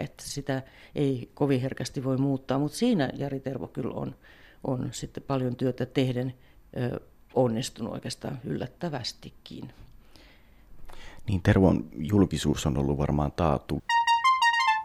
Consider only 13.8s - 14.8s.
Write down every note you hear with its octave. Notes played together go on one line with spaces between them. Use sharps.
A#5
A#5
C6
A#5
A#5
C6
A5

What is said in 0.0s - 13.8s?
että sitä ei kovin herkästi voi muuttaa, mutta siinä Jari Tervo kyllä on, on sitten paljon työtä tehden ö, onnistunut oikeastaan yllättävästikin. Niin Tervon julkisuus on ollut varmaan taattu